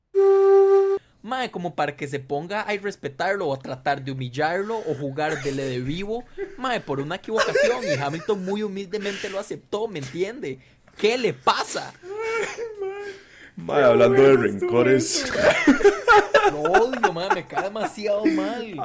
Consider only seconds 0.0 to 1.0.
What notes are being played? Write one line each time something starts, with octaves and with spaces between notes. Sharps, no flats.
G4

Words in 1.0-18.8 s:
Mae, como para que se ponga a irrespetarlo o a tratar de humillarlo o jugar de de vivo. Mae, por una equivocación. Y Hamilton muy humildemente lo aceptó, ¿me entiende? ¿Qué le pasa? Mae, hablando de rencores. Lo odio, mae, me cae demasiado mal.